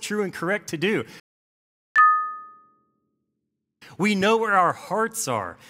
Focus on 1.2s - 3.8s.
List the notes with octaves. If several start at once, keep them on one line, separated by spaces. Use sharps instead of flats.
D#6 A6